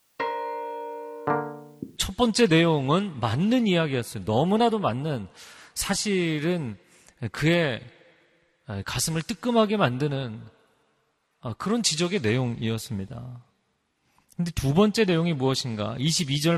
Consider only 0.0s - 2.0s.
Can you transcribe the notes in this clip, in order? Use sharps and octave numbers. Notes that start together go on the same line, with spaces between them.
D4 A#4 C5
D3 A#3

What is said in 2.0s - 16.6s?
첫 번째 내용은 맞는 이야기였어요. 너무나도 맞는 사실은 그의 가슴을 뜨끔하게 만드는 그런 지적의 내용이었습니다. 근데 두 번째 내용이 무엇인가? 22절